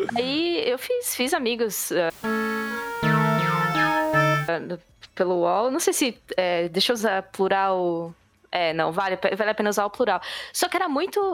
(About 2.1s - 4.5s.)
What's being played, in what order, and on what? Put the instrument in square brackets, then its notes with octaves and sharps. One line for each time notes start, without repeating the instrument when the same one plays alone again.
[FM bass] A3 [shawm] C#4 [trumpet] A4
[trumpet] A#4
[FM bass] D#3 [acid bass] A3 [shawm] A4
[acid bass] F3
[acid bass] D#4 [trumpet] G#5
[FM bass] D3 [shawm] A4 [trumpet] G5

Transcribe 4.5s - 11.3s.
no- pelo UOL. Não sei se. é, deixa eu usar plural. É, não, vale, vale a pena usar o plural. Só que era muito.